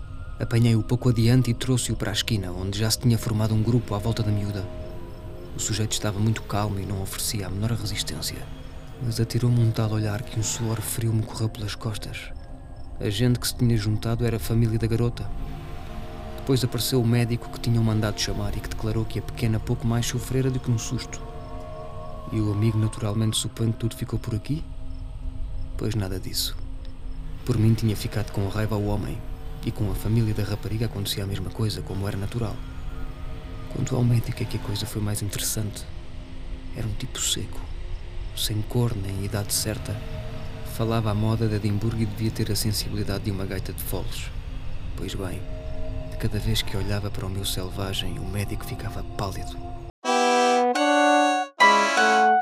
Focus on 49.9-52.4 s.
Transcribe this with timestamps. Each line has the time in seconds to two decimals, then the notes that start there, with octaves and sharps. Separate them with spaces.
50.06 B3 E4 G4 G5
50.75 D4 C#5 F#5
51.60 G#3 C#4 E4 F4 D5 B5
51.97 A3 F#5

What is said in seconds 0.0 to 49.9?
Apanhei-o pouco adiante e trouxe-o para a esquina, onde já se tinha formado um grupo à volta da miúda. O sujeito estava muito calmo e não oferecia a menor resistência. Mas atirou-me um tal olhar que um suor frio me correu pelas costas. A gente que se tinha juntado era a família da garota. Depois apareceu o médico que tinham mandado chamar e que declarou que a pequena pouco mais sofrera do que um susto. E o amigo naturalmente supõe que tudo ficou por aqui? Pois nada disso. Por mim tinha ficado com raiva ao homem, e com a família da rapariga acontecia a mesma coisa, como era natural. Quanto ao médico é que a coisa foi mais interessante. Era um tipo seco, sem cor nem idade certa. Falava à moda de Edimburgo e devia ter a sensibilidade de uma gaita de foles. Pois bem, de cada vez que olhava para o meu selvagem, o médico ficava pálido.